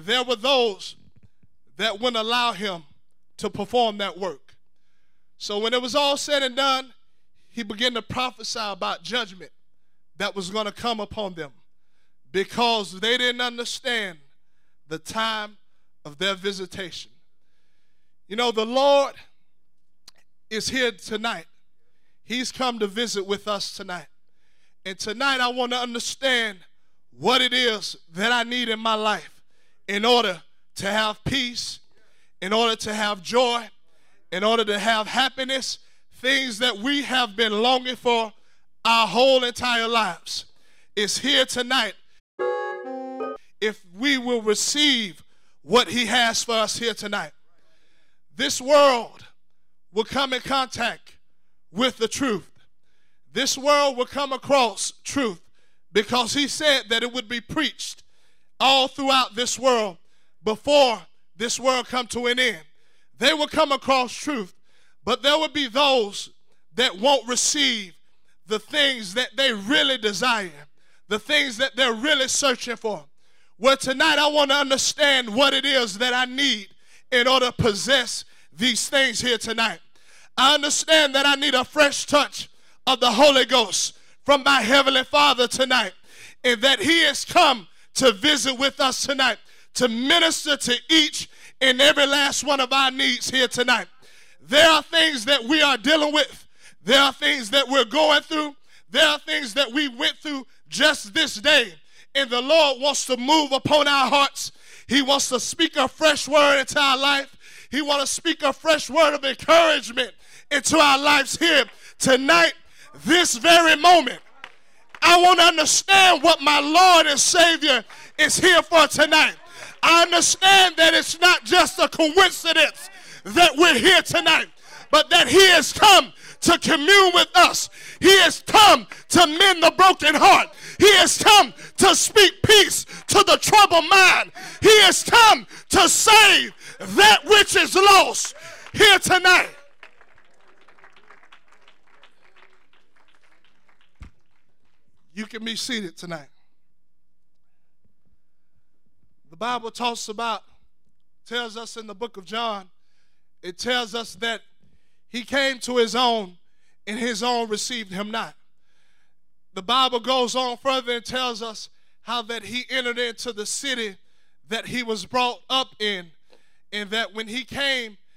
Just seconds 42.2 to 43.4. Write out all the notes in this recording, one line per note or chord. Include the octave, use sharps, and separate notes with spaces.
F#4 G#4 B4 C#5
C4
A4 C#5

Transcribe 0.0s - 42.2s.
there were those that wouldn't allow him to perform that work. So when it was all said and done, he began to prophesy about judgment that was going to come upon them because they didn't understand the time of their visitation. You know, the Lord is here tonight He's come to visit with us tonight. And tonight I want to understand what it is that I need in my life in order to have peace, in order to have joy, in order to have happiness, things that we have been longing for our whole entire lives. Is here tonight